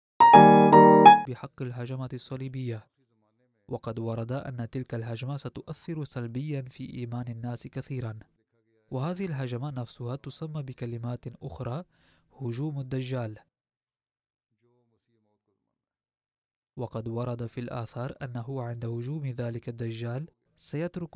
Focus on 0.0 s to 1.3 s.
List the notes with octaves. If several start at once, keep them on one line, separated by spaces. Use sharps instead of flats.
A#5
D#3 G3 A#3 G#5
D#3 G3 A#3 A#5
G#5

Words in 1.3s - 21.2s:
بحق الهجمة الصليبية. وقد ورد أن تلك الهجمة ستؤثر سلبيا في إيمان الناس كثيرا. وهذه الهجمة نفسها تسمى بكلمات أخرى هجوم الدجال. وقد ورد في الآثار أنه عند هجوم ذلك الدجال سيترك